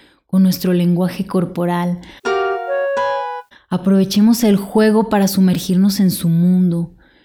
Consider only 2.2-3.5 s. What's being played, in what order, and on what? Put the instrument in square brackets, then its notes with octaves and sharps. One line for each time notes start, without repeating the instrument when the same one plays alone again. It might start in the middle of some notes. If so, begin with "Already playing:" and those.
[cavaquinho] F#4 A#4 F5 [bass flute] G4
[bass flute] C#5
[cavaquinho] B4 G#5